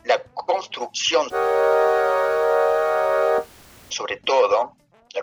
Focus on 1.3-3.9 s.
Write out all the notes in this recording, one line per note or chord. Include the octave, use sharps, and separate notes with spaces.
G4 A#4 C#5 D#5 F#5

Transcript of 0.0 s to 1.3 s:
la construcción